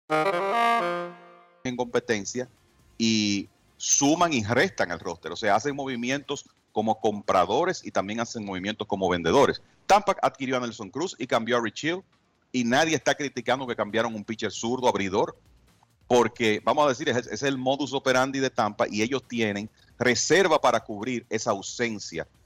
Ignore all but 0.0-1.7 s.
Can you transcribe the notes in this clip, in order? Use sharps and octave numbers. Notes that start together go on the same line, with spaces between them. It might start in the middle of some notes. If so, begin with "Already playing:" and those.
D#3
G3
F3
G3
A#3
F3